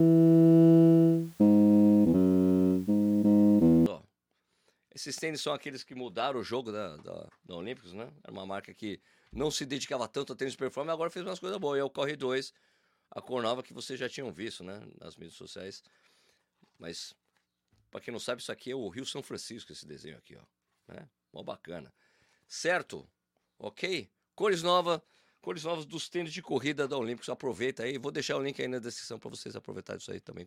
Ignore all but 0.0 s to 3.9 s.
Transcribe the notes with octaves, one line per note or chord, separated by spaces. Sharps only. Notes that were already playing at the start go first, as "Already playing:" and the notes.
Already playing: E3
G#2
E2
F#2
G#2
G#2
E2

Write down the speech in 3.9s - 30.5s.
Ó. Esses tênis são aqueles que mudaram o jogo da, da, da Olímpicos, né? Era uma marca que não se dedicava tanto a tênis performance, agora fez umas coisas boas. E é o Corre 2, a cor nova que vocês já tinham visto, né? Nas mídias sociais. Mas, para quem não sabe, isso aqui é o Rio São Francisco, esse desenho aqui, ó. Né? Mó bacana. Certo? Ok? Cores novas cores novas dos tênis de corrida da Olímpicos. Aproveita aí, vou deixar o link aí na descrição para vocês aproveitarem isso aí também,